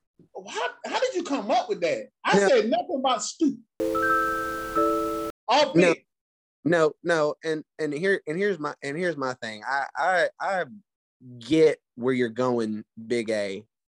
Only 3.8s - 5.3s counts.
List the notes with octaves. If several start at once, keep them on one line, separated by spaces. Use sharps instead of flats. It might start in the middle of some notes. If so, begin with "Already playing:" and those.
Already playing: E4 A4 C5
E6
G6
E6
E4 A4 D5 E6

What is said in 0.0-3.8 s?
How, how did you come up with that? I no. said nothing about stupid.